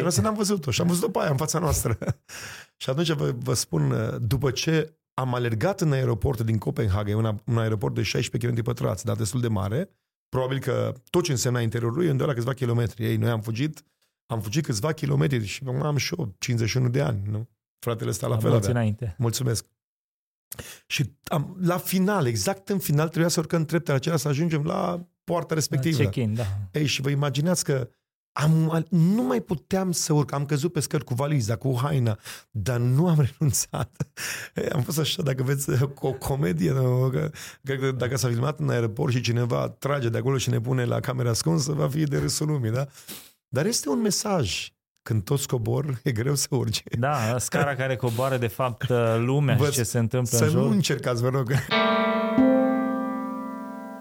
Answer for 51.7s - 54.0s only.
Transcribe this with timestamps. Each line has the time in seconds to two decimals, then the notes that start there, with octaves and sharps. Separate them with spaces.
51.71 G3 A3 A#3
52.38 C4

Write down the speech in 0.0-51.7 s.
noastră n-am văzut-o. Și am văzut-o pe aia în fața noastră. și atunci vă, vă spun, după ce am alergat în aeroportul din Copenhaga, un, un aeroport de 16 km pătrați, dar destul de mare, probabil că tot ce însemna interiorul lui e la câțiva kilometri. Ei, noi am fugit, am fugit câțiva kilometri și am și eu 51 de ani, nu? Fratele ăsta la, la fel avea. înainte. Mulțumesc. Și am, la final, exact în final, trebuia să urcăm treptele acelea să ajungem la poarta respectivă. Check-in, da. Ei, și vă imaginați că am, nu mai puteam să urc, am căzut pe scări cu valiza, cu haina, dar nu am renunțat. Am fost așa, dacă veți o comedie, nu? că, că dacă s-a filmat în aeroport și cineva trage de acolo și ne pune la camera ascunsă, va fi de râsul lumii, da? Dar este un mesaj. Când toți cobor, e greu să urci. Da, scara care coboară, de fapt, lumea Vă, și ce se întâmplă să în jur. nu încercați, vă rog,